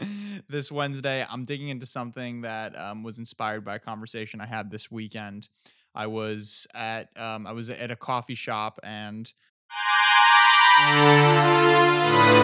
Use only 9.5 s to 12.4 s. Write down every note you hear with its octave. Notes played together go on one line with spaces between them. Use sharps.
G#5 A#5 C6 D6 F#6 G6
A#5 B5 D6 G6
D3 A4
F4
A2 D3 B4 B5 D#6 D#7